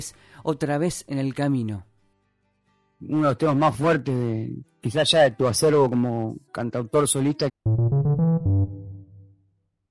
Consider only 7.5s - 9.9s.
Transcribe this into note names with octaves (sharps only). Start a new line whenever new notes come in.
A2
A#2
C#3
D3
E3
G2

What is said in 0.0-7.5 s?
es Otra vez en el Camino. Uno de los temas más fuertes, de, quizás ya de tu acervo como cantautor solista,